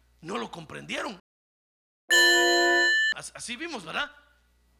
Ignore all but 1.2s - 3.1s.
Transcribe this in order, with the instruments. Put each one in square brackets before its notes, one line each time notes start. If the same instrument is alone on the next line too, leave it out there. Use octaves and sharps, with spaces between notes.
[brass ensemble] C#4 F4 B4 [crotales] A6 F#7 G7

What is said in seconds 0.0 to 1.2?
no lo comprendieron.